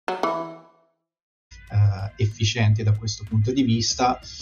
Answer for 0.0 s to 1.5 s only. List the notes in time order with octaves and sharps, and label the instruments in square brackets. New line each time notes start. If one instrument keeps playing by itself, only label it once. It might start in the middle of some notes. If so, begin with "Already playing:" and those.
[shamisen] F#3
E3